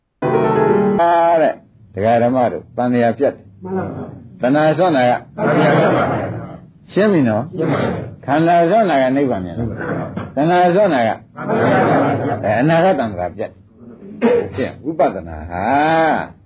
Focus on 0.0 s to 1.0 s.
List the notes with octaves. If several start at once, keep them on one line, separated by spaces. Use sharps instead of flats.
C3 D#3 F#3 A3 B4
A#4
A4
G#4
A#2 G3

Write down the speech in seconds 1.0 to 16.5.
တဲ့ဒကာရမတို့တန်လျာပြတ်တယ်တဏှာစွန့်တာကရှင်းပြီနော်ခန္ဓာစွန့်တာကနိဗ္ဗာန်မြင်တာတဏှာစွန့်တာကအဲအနာဂတ်တံ္ဍရာပြတ်တယ်ဖြင့်ဝိပဿနာဟာ